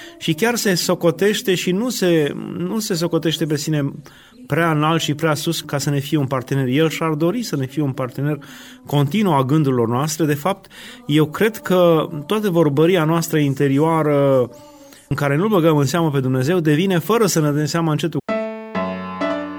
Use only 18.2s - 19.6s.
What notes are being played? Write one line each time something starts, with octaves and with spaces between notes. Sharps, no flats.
A3 E5
F#2 E5
D4 E5
D5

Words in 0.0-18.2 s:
și chiar se socotește și nu se, nu se socotește pe sine prea înalt și prea sus ca să ne fie un partener. El și-ar dori să ne fie un partener continuu a gândurilor noastre. De fapt, eu cred că toată vorbăria noastră interioară în care nu băgăm în seamă pe Dumnezeu devine, fără să ne dăm seama încetul